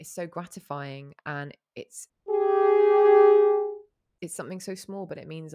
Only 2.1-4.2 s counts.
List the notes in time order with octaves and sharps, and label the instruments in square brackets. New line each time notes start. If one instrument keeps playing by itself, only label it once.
[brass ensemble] G4 G#4